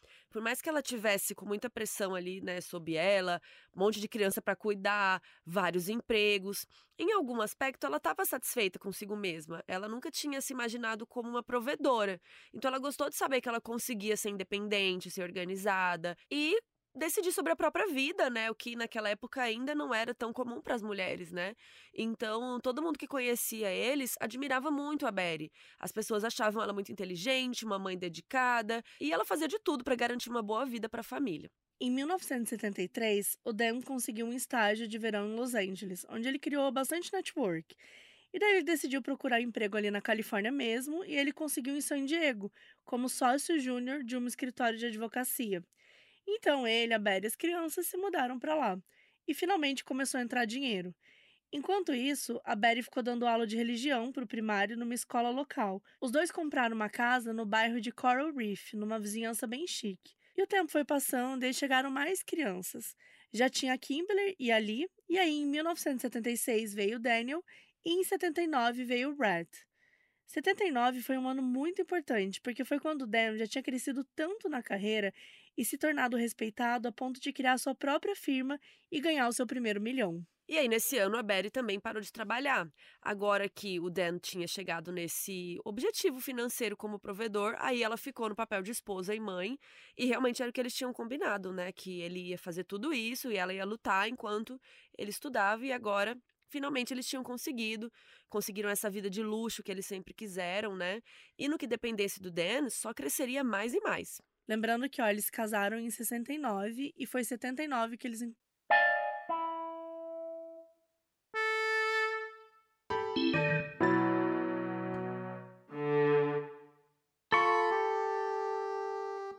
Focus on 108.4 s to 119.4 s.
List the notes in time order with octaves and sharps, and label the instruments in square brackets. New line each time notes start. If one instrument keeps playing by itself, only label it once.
[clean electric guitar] D5 D#5 F5 G#5
E4
[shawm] A4
[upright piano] G4 A4 B5
[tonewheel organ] C4 E4
[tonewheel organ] D#3 [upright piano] A4 D5
[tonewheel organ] D#3
[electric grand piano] B2 F#3 A6 [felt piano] E4
[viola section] D3
[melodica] F4 B5 [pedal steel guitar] A4 C#6
[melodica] G4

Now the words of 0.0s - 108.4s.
Por mais que ela tivesse com muita pressão ali, né, sob ela, um monte de criança para cuidar, vários empregos, em algum aspecto ela estava satisfeita consigo mesma. Ela nunca tinha se imaginado como uma provedora. Então ela gostou de saber que ela conseguia ser independente, ser organizada e decidir sobre a própria vida, né? O que naquela época ainda não era tão comum para as mulheres, né? Então, todo mundo que conhecia eles admirava muito a Betty. As pessoas achavam ela muito inteligente, uma mãe dedicada, e ela fazia de tudo para garantir uma boa vida para a família. Em 1973, o Dan conseguiu um estágio de verão em Los Angeles, onde ele criou bastante network. E daí ele decidiu procurar emprego ali na Califórnia mesmo, e ele conseguiu em San Diego, como sócio júnior de um escritório de advocacia. Então ele, a Betty e as crianças se mudaram para lá. E finalmente começou a entrar dinheiro. Enquanto isso, a Betty ficou dando aula de religião para o primário numa escola local. Os dois compraram uma casa no bairro de Coral Reef, numa vizinhança bem chique. E o tempo foi passando e chegaram mais crianças. Já tinha a Kimberly e a Lee, e aí em 1976 veio o Daniel e em 79 veio o Red. 79 foi um ano muito importante, porque foi quando Dan já tinha crescido tanto na carreira e se tornado respeitado a ponto de criar sua própria firma e ganhar o seu primeiro milhão. E aí, nesse ano, a Betty também parou de trabalhar. Agora que o Dan tinha chegado nesse objetivo financeiro como provedor, aí ela ficou no papel de esposa e mãe. E realmente era o que eles tinham combinado, né? Que ele ia fazer tudo isso e ela ia lutar enquanto ele estudava. E agora, finalmente, eles tinham conseguido. Conseguiram essa vida de luxo que eles sempre quiseram, né? E no que dependesse do Dan, só cresceria mais e mais. Lembrando que, ó, eles casaram em 69 e foi 79 que eles